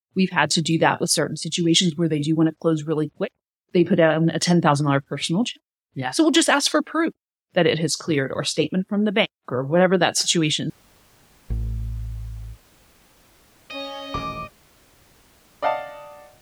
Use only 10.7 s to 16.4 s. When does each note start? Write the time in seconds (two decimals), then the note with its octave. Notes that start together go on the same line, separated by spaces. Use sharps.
11.50 A1
13.71 C#4 D#5
14.14 D#1 A1 D6
15.62 D5 D#5 F5 F#5 A5